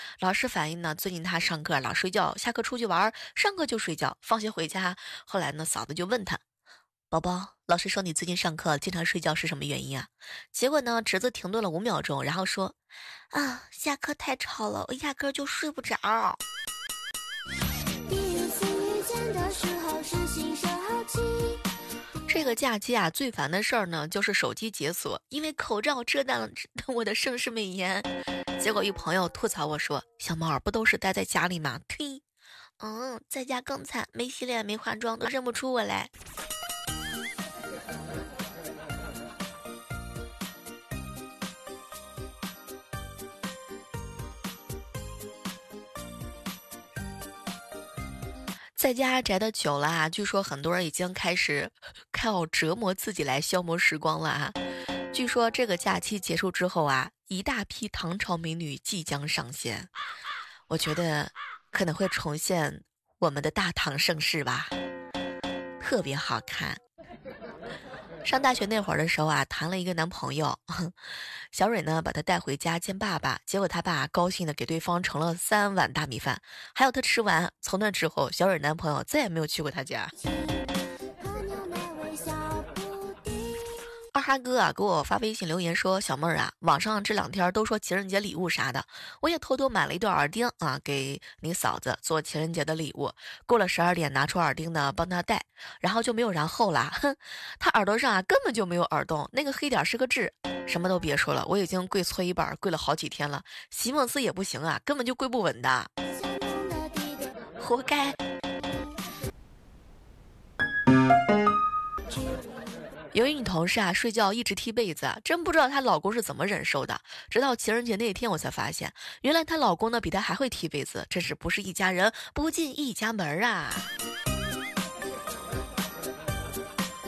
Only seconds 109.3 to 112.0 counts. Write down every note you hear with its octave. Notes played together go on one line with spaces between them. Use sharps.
G#6
C3
F5
G#3
D#6